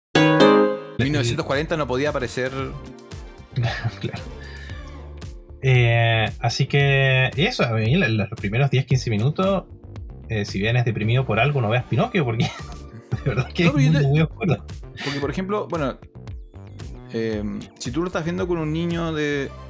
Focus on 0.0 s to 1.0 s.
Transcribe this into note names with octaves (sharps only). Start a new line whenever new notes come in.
D#3 B4 C#5
G#3 C4 D#4 C5 D5